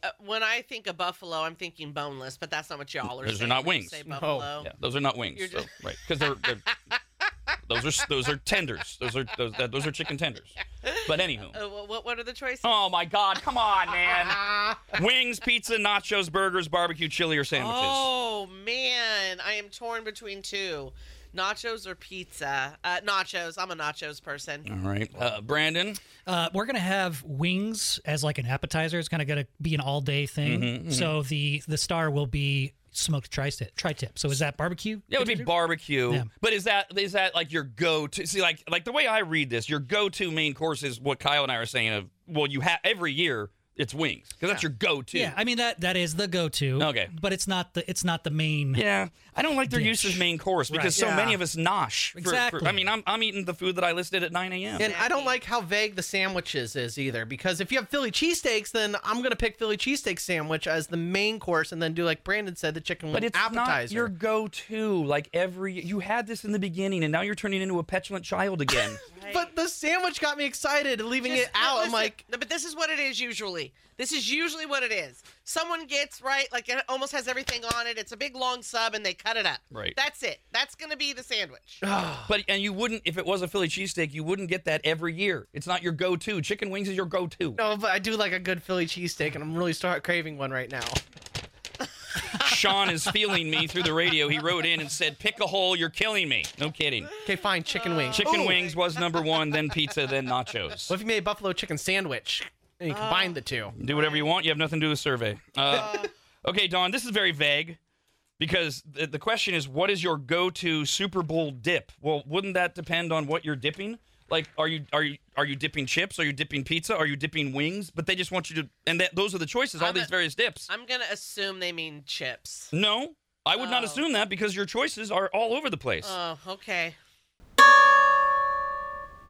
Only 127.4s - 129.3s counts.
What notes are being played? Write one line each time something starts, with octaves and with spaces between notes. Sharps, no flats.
C#5 D5